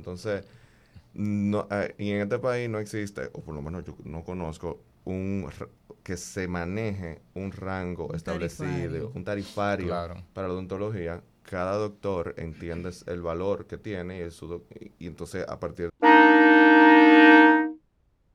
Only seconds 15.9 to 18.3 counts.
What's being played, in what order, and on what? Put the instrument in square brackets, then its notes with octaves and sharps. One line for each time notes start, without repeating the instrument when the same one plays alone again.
[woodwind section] A#3 D4 D#4